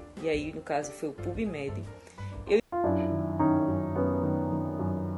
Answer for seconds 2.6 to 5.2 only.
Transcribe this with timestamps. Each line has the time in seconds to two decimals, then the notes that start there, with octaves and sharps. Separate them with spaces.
2.72 F4
2.84 F#2 D4 E4
3.11 D#3
3.39 D#3 C#4 D#4
3.68 F#2
3.95 F#2 B3 C#4
4.23 D#3
4.52 D#3
4.79 F#2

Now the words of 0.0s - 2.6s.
e aí no caso foi o PubMed. Eu